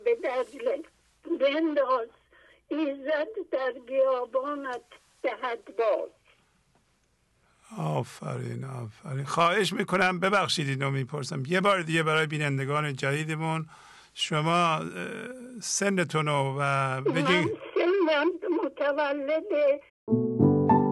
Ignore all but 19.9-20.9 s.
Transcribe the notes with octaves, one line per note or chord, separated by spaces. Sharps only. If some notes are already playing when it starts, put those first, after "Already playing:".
B2 A3
G2 D3 G3 B3
D3 G3 B3 A5